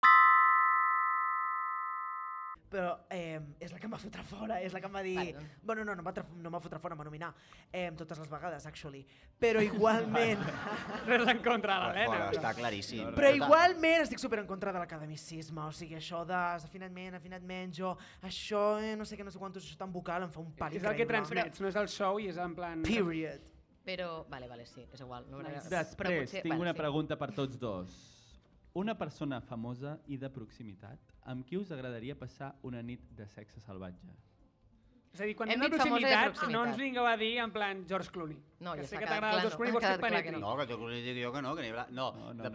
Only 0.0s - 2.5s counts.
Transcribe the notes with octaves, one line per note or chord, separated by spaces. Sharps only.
C6 D#6 E6 A6 B6